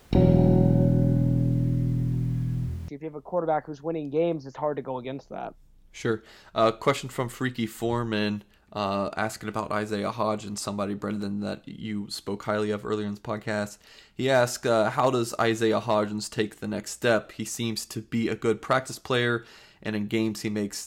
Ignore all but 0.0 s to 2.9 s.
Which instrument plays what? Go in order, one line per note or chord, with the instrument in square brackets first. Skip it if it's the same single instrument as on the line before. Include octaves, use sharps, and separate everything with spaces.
[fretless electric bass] E1 F#3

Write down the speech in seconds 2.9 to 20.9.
year. If you have a quarterback who's winning games, it's hard to go against that. Sure. Uh, question from Freaky Foreman uh, asking about Isaiah Hodgins, somebody, Brenden, that you spoke highly of earlier in this podcast. He asked, uh, How does Isaiah Hodgins take the next step? He seems to be a good practice player, and in games he makes